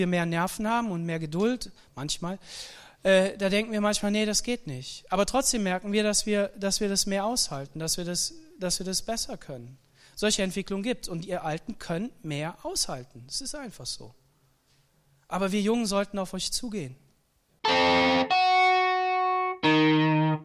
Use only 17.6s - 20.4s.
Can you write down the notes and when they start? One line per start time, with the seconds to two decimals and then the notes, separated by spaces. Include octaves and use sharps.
17.65 C4 A4
18.31 F#4
19.64 D#3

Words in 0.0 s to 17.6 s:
wir mehr Nerven haben und mehr Geduld, manchmal, äh, da denken wir manchmal, nee, das geht nicht. Aber trotzdem merken wir, dass wir, dass wir das mehr aushalten, dass wir das, dass wir das besser können. Solche Entwicklung gibt und ihr Alten könnt mehr aushalten. Es ist einfach so. Aber wir Jungen sollten auf euch zugehen.